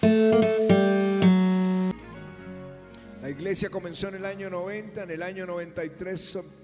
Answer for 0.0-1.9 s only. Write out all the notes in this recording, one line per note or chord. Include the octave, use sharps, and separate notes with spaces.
A3
A#3
A3
G3
F#3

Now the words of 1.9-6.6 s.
la iglesia comenzó en el año 90, en el año 93